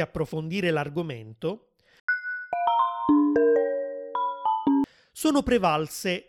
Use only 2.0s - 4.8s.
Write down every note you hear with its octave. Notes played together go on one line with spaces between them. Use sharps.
F#6
F5
A#5
C6
D4
A#4
C#5
B5
A5
C#4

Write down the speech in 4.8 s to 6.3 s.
sono prevalse